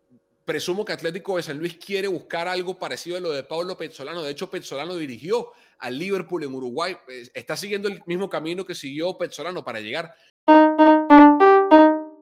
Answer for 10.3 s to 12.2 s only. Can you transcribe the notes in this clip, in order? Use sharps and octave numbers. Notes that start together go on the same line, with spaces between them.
D#4
D#4
D4
G4
D#4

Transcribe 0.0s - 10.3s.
presumo que Atlético de San Luis quiere buscar algo parecido a lo de Pablo Pezzolano. De hecho, Pezzolano dirigió al Liverpool en Uruguay. está siguiendo el mismo camino que siguió Pezzolano para llegar